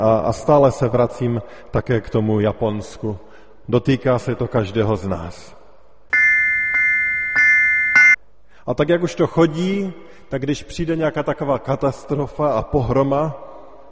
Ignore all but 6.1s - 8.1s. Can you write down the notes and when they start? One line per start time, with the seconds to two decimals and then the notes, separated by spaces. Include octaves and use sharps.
6.13 F#6 A6 C7
6.74 F#6 A6 C7
7.36 F#6 A6 C7
7.96 F#6 A6 C7